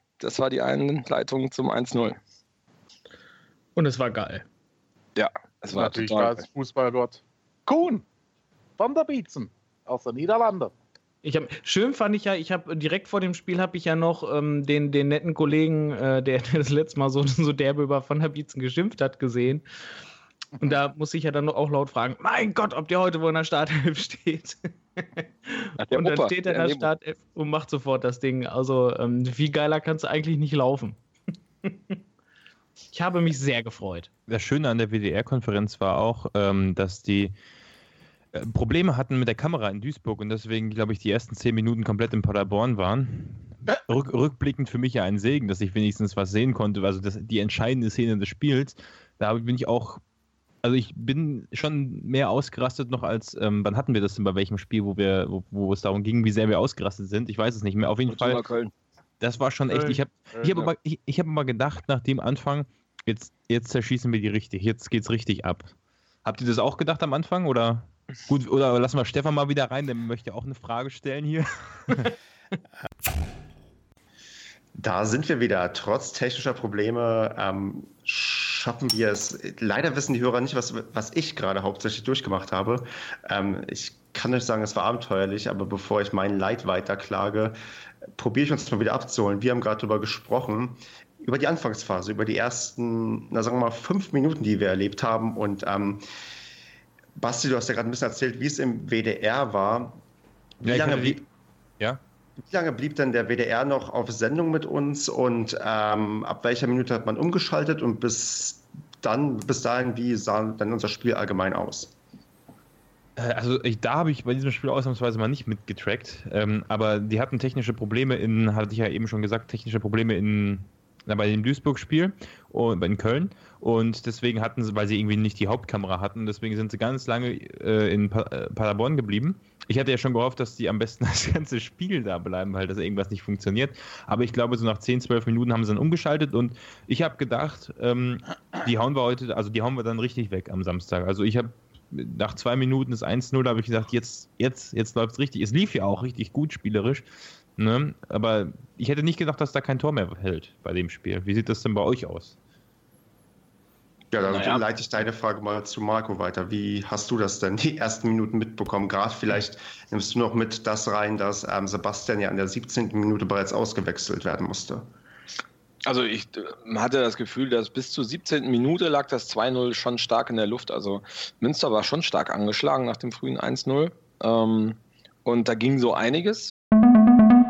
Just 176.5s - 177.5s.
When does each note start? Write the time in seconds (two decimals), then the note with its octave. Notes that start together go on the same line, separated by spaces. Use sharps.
176.72 A3
176.83 B3
176.95 A3
177.07 B3
177.19 A3
177.30 B3